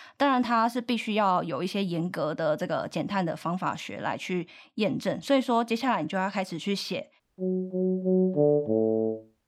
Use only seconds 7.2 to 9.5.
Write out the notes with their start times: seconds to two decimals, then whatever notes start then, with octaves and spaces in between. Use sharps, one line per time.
7.40 F#3
7.72 F#3
8.04 F#3
8.36 D3
8.67 A2